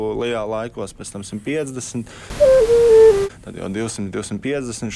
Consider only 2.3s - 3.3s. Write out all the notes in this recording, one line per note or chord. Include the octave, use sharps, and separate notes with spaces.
D5
C5
A4
A#4
A4
G4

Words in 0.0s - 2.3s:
lielā laikos pēc tam 150,